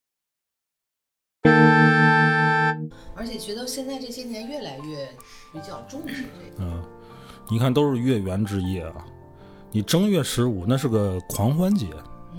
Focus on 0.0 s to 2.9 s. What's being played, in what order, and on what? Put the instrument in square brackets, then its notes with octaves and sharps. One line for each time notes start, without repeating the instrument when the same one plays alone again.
[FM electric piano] D#3 A#3 [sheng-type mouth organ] A4 G5 A5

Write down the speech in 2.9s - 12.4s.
而且觉得现在这些年越来越比较重视这个。嗯，你看都是月圆之夜啊，你正月十五那是个狂欢节，嗯，